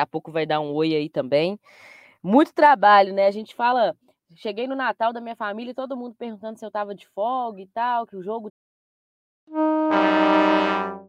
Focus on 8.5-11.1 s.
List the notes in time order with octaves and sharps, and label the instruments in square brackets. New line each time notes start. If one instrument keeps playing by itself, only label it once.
[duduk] D#4
[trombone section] F#2 G3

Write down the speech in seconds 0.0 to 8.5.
a pouco vai dar um oi aí também. Muito trabalho, né? A gente fala. Cheguei no Natal da minha família e todo mundo perguntando se eu tava de folga e tal, que o jogo